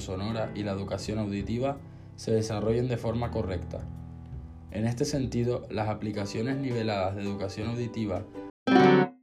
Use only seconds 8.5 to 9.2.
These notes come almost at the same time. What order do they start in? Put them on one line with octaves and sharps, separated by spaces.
C4 G3 F#4 D3 F#3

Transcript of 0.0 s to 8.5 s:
sonora y la educación auditiva se desarrollen de forma correcta. En este sentido, las aplicaciones niveladas de educación auditiva